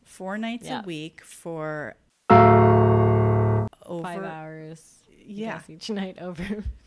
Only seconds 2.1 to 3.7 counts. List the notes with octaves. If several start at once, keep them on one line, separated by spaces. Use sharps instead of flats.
D1 A3 F#4 F5 A#5 E6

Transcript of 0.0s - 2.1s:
Four nights yeah. a week for